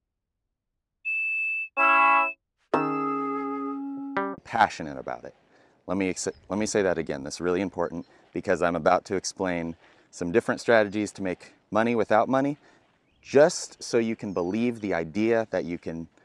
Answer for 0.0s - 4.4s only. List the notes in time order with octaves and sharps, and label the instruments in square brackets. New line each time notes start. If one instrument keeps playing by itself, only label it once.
[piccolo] E7
[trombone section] C#4 E4 [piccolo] E7
[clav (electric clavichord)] D#3 [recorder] C#4 [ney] G#4 [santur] E6
[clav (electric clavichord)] G3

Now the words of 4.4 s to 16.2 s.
passionate about it. Let me, let me say that again. That's really important because I'm about to explain some different strategies to make money without money, just so you can believe the idea that you can,